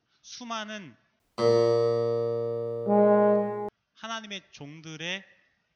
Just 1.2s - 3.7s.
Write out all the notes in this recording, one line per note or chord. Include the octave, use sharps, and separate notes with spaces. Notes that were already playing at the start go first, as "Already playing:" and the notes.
A#2
G#3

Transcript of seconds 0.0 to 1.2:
수많은